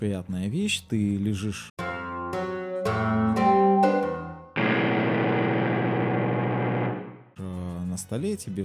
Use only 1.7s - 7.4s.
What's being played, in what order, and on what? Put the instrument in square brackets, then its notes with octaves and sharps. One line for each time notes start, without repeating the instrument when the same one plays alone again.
[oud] F2 F3
F#3
F2 A2 A3
G3 C4 G4
B3 D4 C5
E2
[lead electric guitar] B1 A2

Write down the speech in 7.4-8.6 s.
э, на столе, тебе